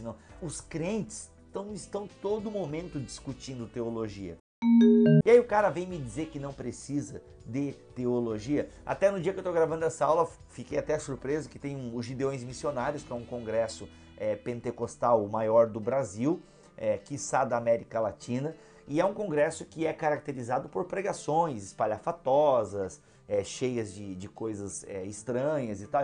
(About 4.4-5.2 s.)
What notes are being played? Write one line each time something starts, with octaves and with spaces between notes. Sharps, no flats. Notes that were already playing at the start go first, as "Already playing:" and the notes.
A#3
G#4
D#3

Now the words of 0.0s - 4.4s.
não. Os crentes então estão todo momento discutindo teologia.